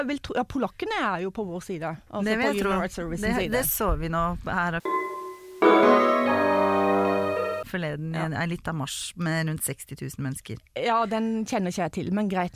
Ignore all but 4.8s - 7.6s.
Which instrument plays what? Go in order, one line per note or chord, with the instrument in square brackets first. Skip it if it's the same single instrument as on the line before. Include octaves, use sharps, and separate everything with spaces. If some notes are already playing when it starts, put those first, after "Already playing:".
[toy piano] F#4
[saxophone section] G#3 B3 [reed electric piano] E4 F#4 [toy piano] G#4 B4 D#6 [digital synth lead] C#5
[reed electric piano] B3 [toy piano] F#4 [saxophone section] D#5 E5
[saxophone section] G2 [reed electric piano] C5 G#5 A#5 [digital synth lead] D#5
[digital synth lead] D#5
[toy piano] B4